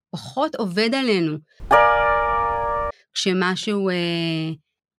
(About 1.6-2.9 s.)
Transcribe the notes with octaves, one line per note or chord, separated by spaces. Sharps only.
A#4 D5 F5 G#5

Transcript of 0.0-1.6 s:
פחות עובד עלינו